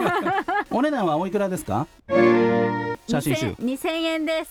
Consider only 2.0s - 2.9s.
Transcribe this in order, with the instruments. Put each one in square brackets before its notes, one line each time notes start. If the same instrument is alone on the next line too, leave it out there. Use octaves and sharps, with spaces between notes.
[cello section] A#2 G3 D4 F4 C#5
A#4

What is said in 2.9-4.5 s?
写真集。2000 2000円です。